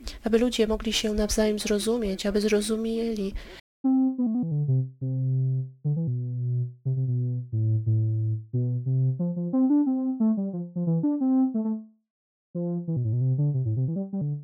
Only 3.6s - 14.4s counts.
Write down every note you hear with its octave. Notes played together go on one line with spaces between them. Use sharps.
C4
B3
A3
B3
E3
D3
C3
C3
D3
E3
B2
C3
C3
B2
A2
A2
B2
C3
F3
F3
C4
D4
C4
A3
G3
F3
F3
E3
D4
C4
A3
A3
F3
E3
B2
A2
B2
C3
D3
C3
A2
C3
E3
G3
G3
D3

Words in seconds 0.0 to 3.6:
aby ludzie mogli się nawzajem zrozumieć, aby zrozumieli